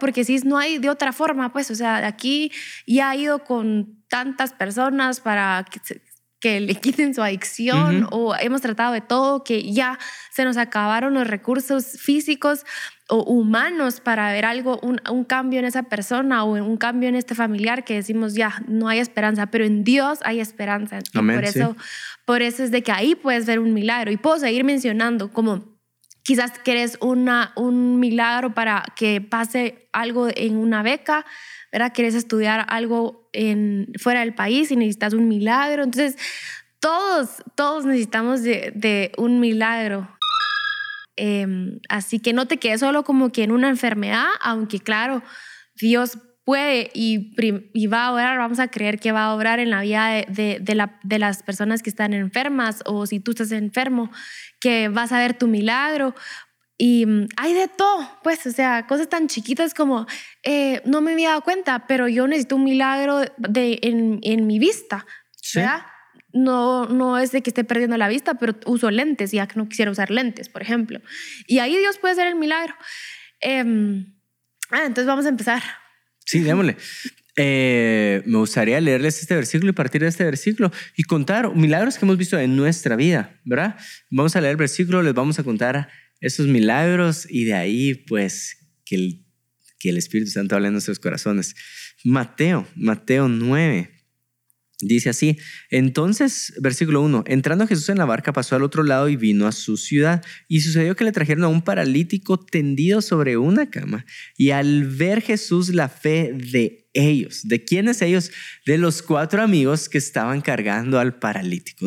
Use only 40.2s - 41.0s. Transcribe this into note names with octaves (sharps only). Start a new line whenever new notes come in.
D#6
E6
G#6